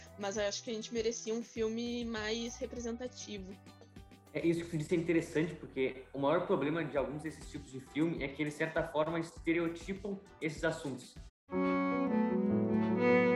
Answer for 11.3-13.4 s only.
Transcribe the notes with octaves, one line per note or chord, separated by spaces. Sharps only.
F#3 C#4
F#4
B3
A3 B3
F#3
G#3
A2
F#3 A3
F#3
B3
F#3